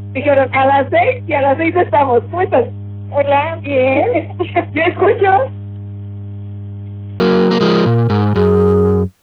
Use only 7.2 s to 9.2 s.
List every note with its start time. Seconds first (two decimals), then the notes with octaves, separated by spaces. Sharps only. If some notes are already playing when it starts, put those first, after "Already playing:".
Already playing: F#3 A#3 A#4
7.51 A#3
7.61 F3 G#3
7.86 A#2
8.10 G#2
8.35 F#2 G#4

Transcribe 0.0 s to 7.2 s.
Dijeron a las seis y a las seis estamos. ¿Cómo estás? Hola, bien. ¿Yo escucho?